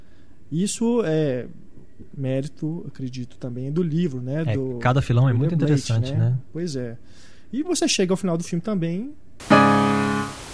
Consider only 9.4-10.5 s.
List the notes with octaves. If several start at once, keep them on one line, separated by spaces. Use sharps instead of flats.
G#2 C#3 D5 G#5